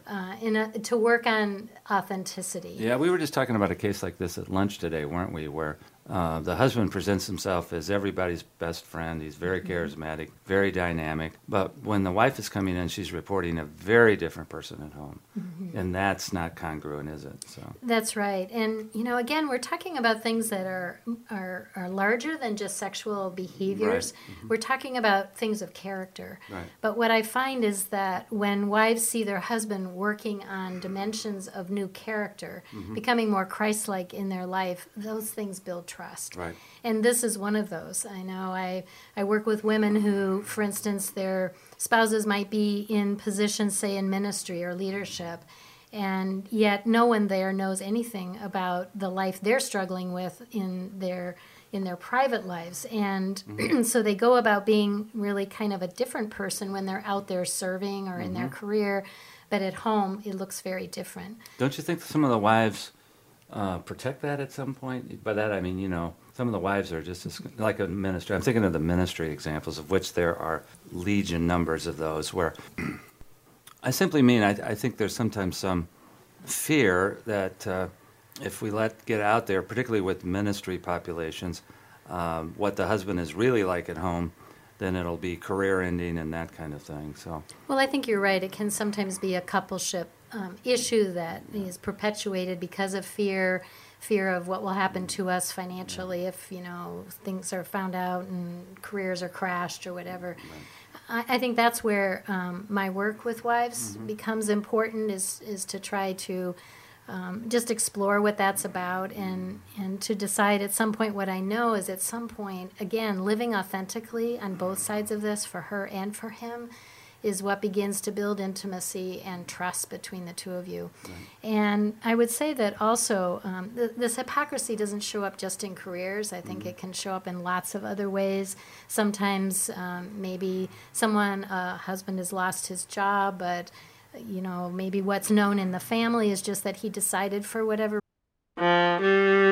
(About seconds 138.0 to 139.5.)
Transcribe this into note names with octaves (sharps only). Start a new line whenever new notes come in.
F3
G3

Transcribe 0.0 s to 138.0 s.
Uh, in a, to work on authenticity. Yeah, we were just talking about a case like this at lunch today, weren't we? Where uh, the husband presents himself as everybody's best friend. He's very mm-hmm. charismatic, very dynamic. But when the wife is coming in, she's reporting a very different person at home. Mm-hmm. And that's not congruent, is it? So, That's right. And you know, again, we're talking about things that are are, are larger than just sexual behaviors. Mm-hmm. We're talking about things of character. Right. But what I find is that when wives see their husband working on dimensions of new character, becoming more Christ-like in their life, those things build trust. Right. And this is one of those. I know I, I work with women who, for instance, their spouses might be in positions, say, in ministry or leadership, and yet no one there knows anything about the life they're struggling with in their in their private lives. And mm-hmm. so they go about being really kind of a different person when they're out there serving or in their mm-hmm. career but at home it looks very different. Don't you think some of the wives uh, protect that at some point? By that I mean, you know, some of the wives are just as, like a ministry. I'm thinking of the ministry examples, of which there are legion numbers of those, where I simply mean I, I think there's sometimes some fear that uh, if we let get out there, particularly with ministry populations, um, what the husband is really like at home, then it'll be career ending and that kind of thing. So, Well, I think you're right. It can sometimes be a coupleship um, issue that is perpetuated because of fear, fear of what will happen to us financially if you know things are found out and careers are crashed or whatever. I, I think that's where um, my work with wives becomes important. Is is to try to um, just explore what that's about and and to decide at some point what I know is at some point again living authentically on both sides of this for her and for him is what begins to build intimacy and trust between the two of you. And I would say that also um, th- this hypocrisy doesn't show up just in careers. I think it can show up in lots of other ways. Sometimes um, maybe someone, a husband has lost his job, but you know, maybe what's known in the family is just that he decided for whatever